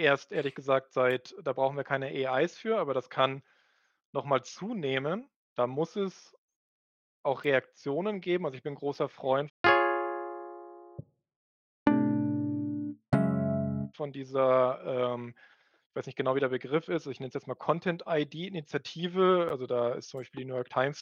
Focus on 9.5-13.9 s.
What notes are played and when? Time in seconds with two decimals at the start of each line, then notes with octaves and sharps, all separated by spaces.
9.64 F4 G#4 C#5
11.87 A2 C3 D4
13.13 F#2 C#3 G#3 C#4 E5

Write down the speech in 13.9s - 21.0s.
von dieser, ähm ich weiß nicht genau, wie der Begriff ist, ich nenne es jetzt mal Content-ID-Initiative. Also, da ist zum Beispiel die New York Times